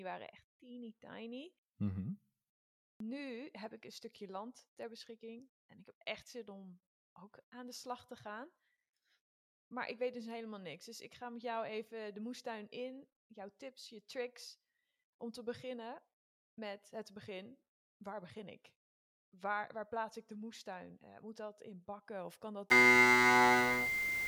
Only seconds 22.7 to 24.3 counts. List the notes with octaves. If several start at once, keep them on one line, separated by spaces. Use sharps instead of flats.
B2 C7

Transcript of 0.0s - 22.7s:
waren echt teeny tiny. Mhm. Nu heb ik een stukje land ter beschikking. En ik heb echt zin om ook aan de slag te gaan. Maar ik weet dus helemaal niks. Dus ik ga met jou even de moestuin in. Jouw tips, je tricks. Om te beginnen met het begin. Waar begin ik? Waar, waar plaats ik de moestuin? Eh, moet dat in bakken of kan dat